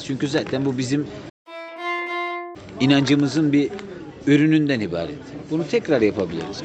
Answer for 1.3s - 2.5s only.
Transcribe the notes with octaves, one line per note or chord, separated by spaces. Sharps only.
E4
F4
F4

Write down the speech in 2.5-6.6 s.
inancımızın bir ürününden ibaret. Bunu tekrar yapabiliriz.